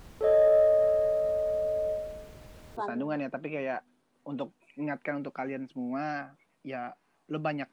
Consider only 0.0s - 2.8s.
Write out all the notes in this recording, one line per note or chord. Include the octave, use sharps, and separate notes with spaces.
A4 C#5 D#5